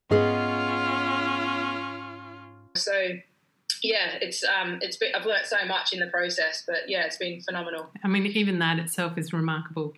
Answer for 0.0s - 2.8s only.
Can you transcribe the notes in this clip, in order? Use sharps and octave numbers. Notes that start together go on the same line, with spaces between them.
G#2 B3 C#4 F4 G#4 D#5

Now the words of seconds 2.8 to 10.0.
So yeah, it's um, it's been, I've learnt so much in the process, but yeah, it's been phenomenal. I mean, even that itself is remarkable.